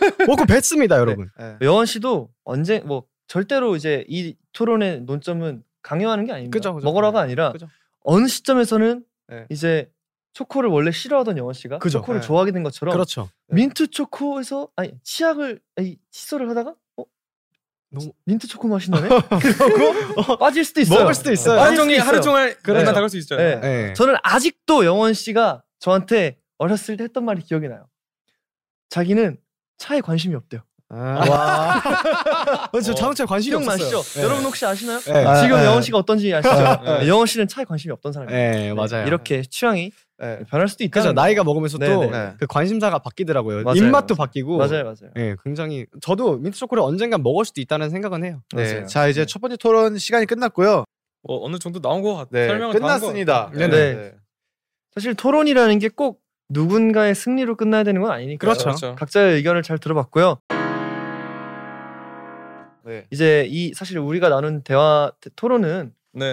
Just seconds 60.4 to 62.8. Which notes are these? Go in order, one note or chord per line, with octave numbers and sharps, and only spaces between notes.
C#3 E3 G#3 B3 C#4 D#4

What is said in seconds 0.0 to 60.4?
먹고 뱉습니다, 여러분. 예. 여원 씨도 언제 뭐 절대로 이제 이 토론의 논점은 강요하는 게 아닙니다. 그죠, 그죠. 먹으라가 네. 아니라 그죠. 어느 시점에서는 네. 이제 초코를 원래 싫어하던 여원 씨가 그죠. 초코를 네. 좋아하게 된 것처럼 그렇죠. 민트 초코에서 아니 치약을 아니 칫솔을 하다가 어 민트 초코 맛이 나네. 그러고 빠질 수도 있어요. 먹을 수도 있어요. 빠질 하루 종일 하루 있어요. 종일. 그러다 나갈 수 있잖아요. 네. 네. 저는 아직도 영원 씨가 저한테 어렸을 때 했던 말이 기억이 나요. 자기는 차에 관심이 없대요. 와. 저 자동차에 관심이? 없었어요. 여러분 혹시 아시나요? 네. 아, 지금 네. 영원 씨가 어떤지 아시죠? 네. 네, 영원 씨는 차에 관심이 없던 사람이에요. 네, 맞아요. 이렇게 취향이 네. 변할 수도 있다. 그죠 나이가 먹으면서 네, 또 네. 그 관심사가 바뀌더라고요. 맞아요, 입맛도. 바뀌고. 맞아요, 맞아요. 예, 굉장히 저도 민트 초코를 언젠간 먹을 수도 있다는 생각은 해요. 네. 맞아요. 자 이제 네. 첫 번째 토론 시간이 끝났고요. 뭐 어느 정도 나온 것 같아요. 네. 설명은 다한 끝났습니다. 네. 사실 토론이라는 게 꼭 누군가의 승리로 끝나야 되는 건 아니니까. 그렇죠. 그렇죠. 각자의 의견을 잘 들어봤고요.